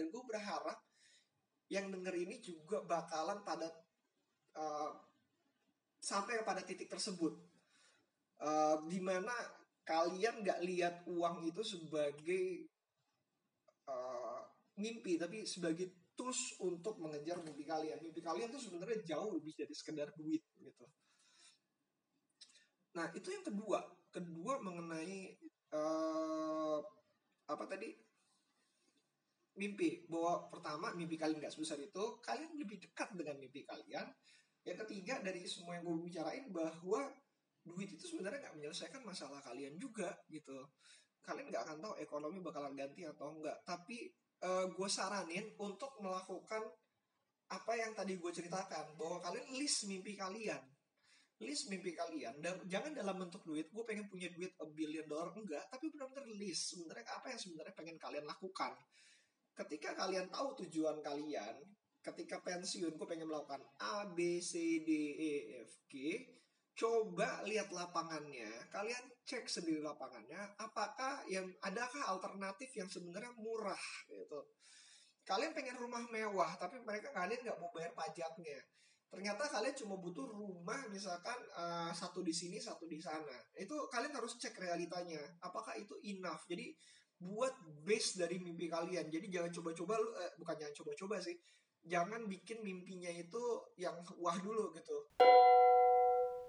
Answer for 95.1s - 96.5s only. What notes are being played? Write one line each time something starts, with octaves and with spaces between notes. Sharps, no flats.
B4 F#5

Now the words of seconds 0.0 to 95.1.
Dan gue berharap yang denger ini juga bakalan pada uh, sampai pada titik tersebut, uh, di mana kalian nggak lihat uang itu sebagai uh, mimpi, tapi sebagai tools untuk mengejar mimpi kalian. Mimpi kalian tuh sebenarnya jauh lebih dari sekedar duit gitu. Nah itu yang kedua. Kedua mengenai uh, apa tadi? Mimpi. Bahwa pertama mimpi kalian nggak sebesar itu kalian lebih dekat dengan mimpi kalian. Yang ketiga dari semua yang gue bicarain bahwa duit itu sebenarnya nggak menyelesaikan masalah kalian juga gitu. Kalian nggak akan tahu ekonomi bakalan ganti atau enggak tapi uh, gue saranin untuk melakukan apa yang tadi gue ceritakan bahwa kalian list mimpi kalian. List mimpi kalian. Dan jangan dalam bentuk duit gue pengen punya duit a billion dollar enggak. Tapi benar-benar list sebenarnya apa yang sebenarnya pengen kalian lakukan. Ketika kalian tahu tujuan kalian ketika pensiun gue pengen melakukan A B C D E F G coba lihat lapangannya kalian cek sendiri lapangannya apakah yang adakah alternatif yang sebenarnya murah gitu kalian pengen rumah mewah tapi mereka kalian nggak mau bayar pajaknya ternyata kalian cuma butuh rumah misalkan uh, satu di sini satu di sana itu kalian harus cek realitanya apakah itu enough jadi buat base dari mimpi kalian. Jadi jangan coba-coba eh, bukan jangan coba-coba sih. Jangan bikin mimpinya itu yang wah dulu gitu.